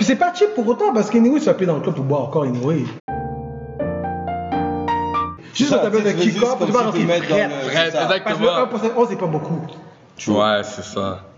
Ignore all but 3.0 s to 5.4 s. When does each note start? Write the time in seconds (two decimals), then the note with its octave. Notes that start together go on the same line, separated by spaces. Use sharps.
3.08 D2 C3 A#3 G5
3.79 F2 D3 A#3 D4 D5
4.04 G5
4.27 F5
4.52 F2 D3 A#3 D4 G5
4.88 A#5
5.14 D6